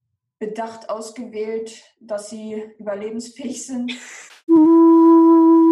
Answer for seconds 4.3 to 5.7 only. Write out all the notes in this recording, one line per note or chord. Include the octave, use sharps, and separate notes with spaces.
E4
D#4
E4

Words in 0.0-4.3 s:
bedacht ausgewählt, dass sie überlebensfähig sind.